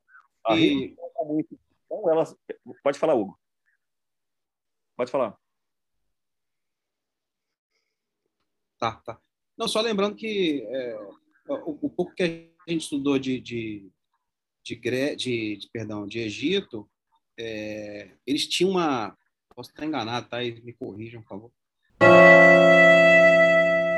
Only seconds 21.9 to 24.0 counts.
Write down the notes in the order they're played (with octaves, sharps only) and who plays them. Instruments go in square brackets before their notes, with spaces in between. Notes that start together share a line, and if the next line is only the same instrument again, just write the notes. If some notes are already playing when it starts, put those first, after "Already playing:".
[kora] F3 C#4 [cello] E5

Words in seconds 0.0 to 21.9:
a e... Então, ela... Pode falar, Hugo. Pode falar. Tá, tá. Não, só lembrando que é, o, o, pouco que a gente estudou de, de, de, de, de perdão, de Egito, é, eles tinham uma. Posso estar enganado, tá? E me corrijam, por favor.